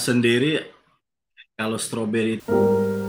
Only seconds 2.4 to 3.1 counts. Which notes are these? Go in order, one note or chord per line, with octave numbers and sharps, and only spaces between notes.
G#2 G3 A#4